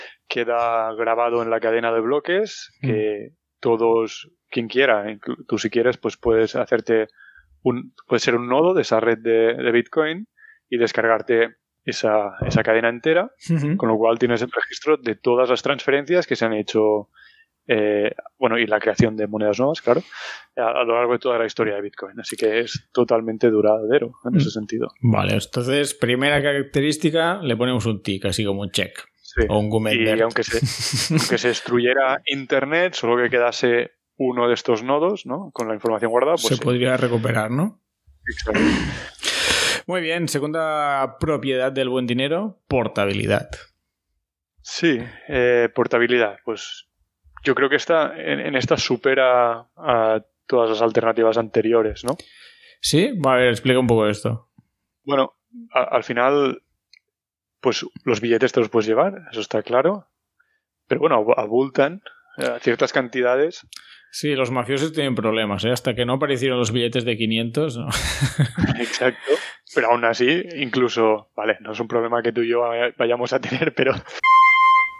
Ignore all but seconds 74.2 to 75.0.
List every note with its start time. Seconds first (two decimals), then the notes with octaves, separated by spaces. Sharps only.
74.24 C6